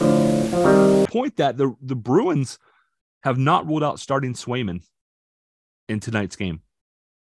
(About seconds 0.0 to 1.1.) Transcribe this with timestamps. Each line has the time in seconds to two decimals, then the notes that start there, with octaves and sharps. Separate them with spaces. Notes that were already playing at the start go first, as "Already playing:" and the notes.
Already playing: A2 D3 F3
0.53 F3
0.64 C3 D#3 G3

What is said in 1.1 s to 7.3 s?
the point that the the Bruins have not ruled out starting Swayman in tonight's game.